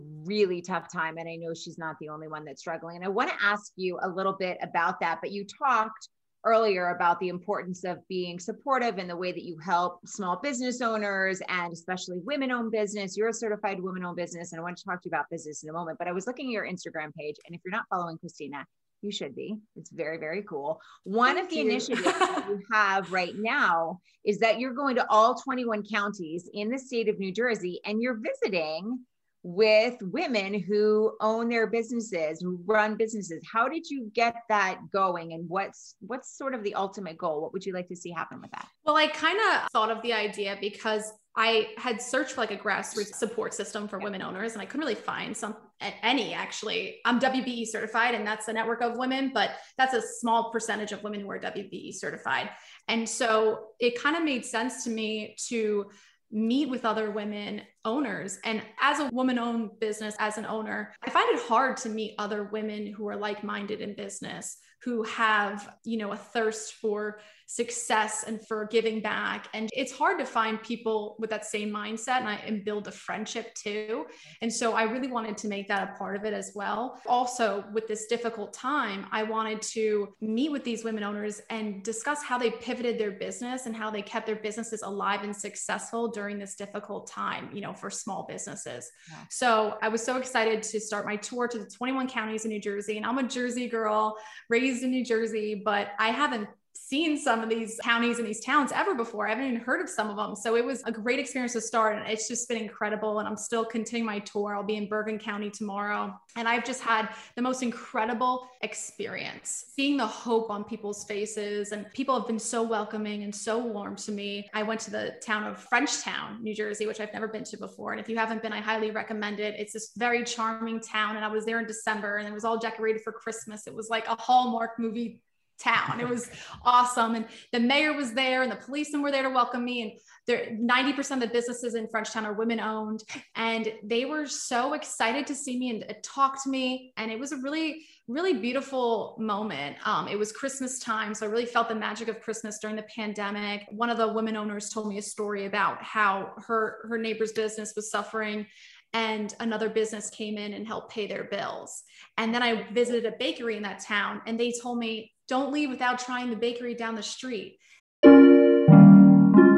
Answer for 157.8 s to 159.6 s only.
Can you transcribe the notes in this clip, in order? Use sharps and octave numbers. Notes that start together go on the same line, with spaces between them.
C#4 F4 A#4 D5
D#3 G3 A#3 C#4
G#3 C#4 F4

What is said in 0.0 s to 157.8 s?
really tough time. And I know she's not the only one that's struggling. And I want to ask you a little bit about that. But you talked earlier about the importance of being supportive in the way that you help small business owners and especially women owned business. You're a certified women owned business, and I want to talk to you about business in a moment. But I was looking at your Instagram page, and if you're not following Christina, you should be. It's very, very cool. One Thank of the you. initiatives that you have right now is that you're going to all 21 counties in the state of New Jersey and you're visiting with women who own their businesses, who run businesses. How did you get that going and what's what's sort of the ultimate goal? What would you like to see happen with that? Well, I kind of thought of the idea because I had searched for like a grassroots support system for women owners and I couldn't really find some any actually. I'm WBE certified and that's a network of women, but that's a small percentage of women who are WBE certified. And so it kind of made sense to me to meet with other women owners. And as a woman owned business, as an owner, I find it hard to meet other women who are like minded in business, who have, you know, a thirst for success and for giving back. And it's hard to find people with that same mindset and, I, and build a friendship too. And so I really wanted to make that a part of it as well. Also, with this difficult time, I wanted to meet with these women owners and discuss how they pivoted their business and how they kept their businesses alive and successful during this difficult time. You know, know, for small businesses. Yeah. So I was so excited to start my tour to the 21 counties in New Jersey. And I'm a Jersey girl raised in New Jersey, but I haven't seen some of these counties and these towns ever before. I haven't even heard of some of them. So it was a great experience to start. And it's just been incredible. And I'm still continuing my tour. I'll be in Bergen County tomorrow. And I've just had the most incredible experience seeing the hope on people's faces. And people have been so welcoming and so warm to me. I went to the town of Frenchtown, New Jersey, which I've never been to before. And if you haven't been, I highly recommend it. It's this very charming town. And I was there in December and it was all decorated for Christmas. It was like a Hallmark movie town. It was awesome. And the mayor was there and the policemen were there to welcome me. And there 90% of the businesses in Frenchtown are women owned. And they were so excited to see me and talk to me. And it was a really, really beautiful moment. Um, it was Christmas time. So I really felt the magic of Christmas during the pandemic. One of the women owners told me a story about how her her neighbor's business was suffering and another business came in and helped pay their bills. And then I visited a bakery in that town and they told me don't leave without trying the bakery down the street